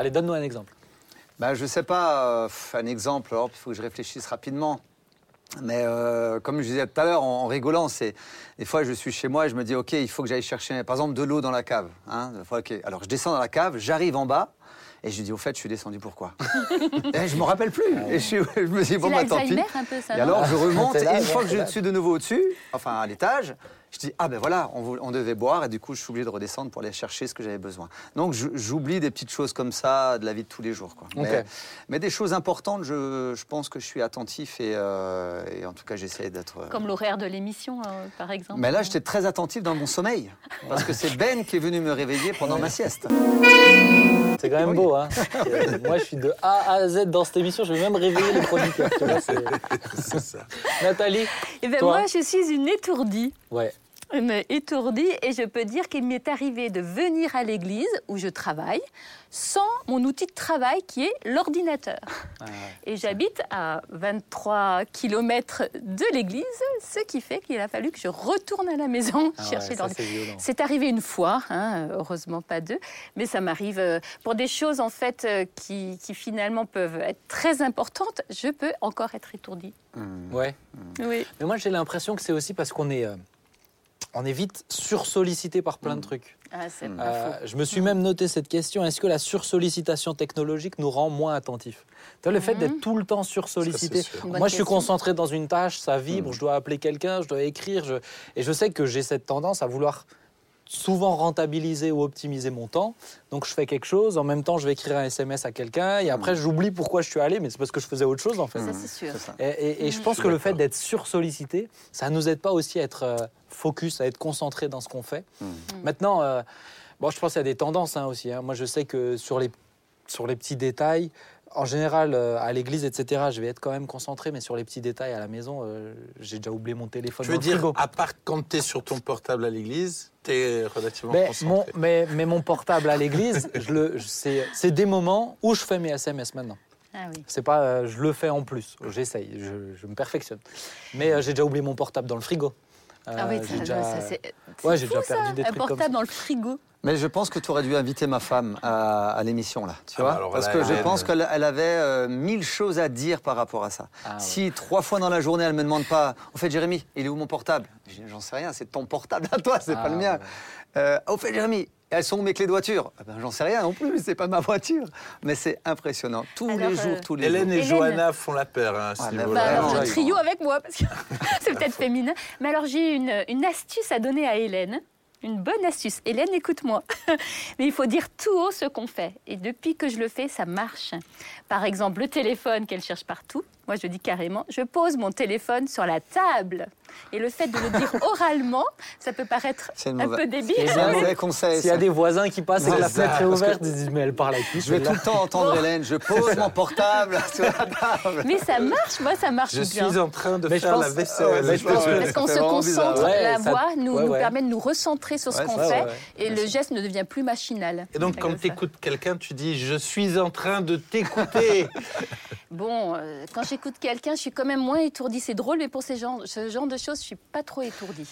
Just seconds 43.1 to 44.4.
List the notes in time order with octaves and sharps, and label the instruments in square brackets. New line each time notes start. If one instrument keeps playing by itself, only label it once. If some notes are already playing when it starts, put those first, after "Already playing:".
Already playing: [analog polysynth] A#3 B3 C#4 D#4
F4
[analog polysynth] A#3 [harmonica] B4
[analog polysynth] F#3
F3
F#3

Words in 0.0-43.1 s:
Allez, donne-nous un exemple. bah je sais pas, euh, un exemple. Alors il faut que je réfléchisse rapidement. Mais euh, comme je disais tout à l'heure, en, en rigolant, c'est des fois je suis chez moi et je me dis ok, il faut que j'aille chercher par exemple de l'eau dans la cave. Hein, Des fois, ok. Alors je descends dans la cave, j'arrive en bas. Et je dis, au fait, je suis descendu pourquoi? Et je me rappelle plus. Et je, suis- je me dis, bon, bah tant pis. l'Alzheimer un peu ça. Et alors, je remonte, et une fois que je suis de nouveau au-dessus, enfin à l'étage, je dis ah ben voilà, on, devait boire et du coup je suis obligé de redescendre pour aller chercher ce que j'avais besoin. Donc j'oublie des petites choses comme ça de la vie de tous les jours. Quoi. Mais, des choses importantes, je, je pense que je suis attentif et, euh, et en tout cas j'essaie d'être. euh, Comme l'horaire de l'émission, euh, par exemple. Mais là j'étais très attentif dans mon sommeil parce que c'est Ben qui est venu me réveiller pendant ma sieste.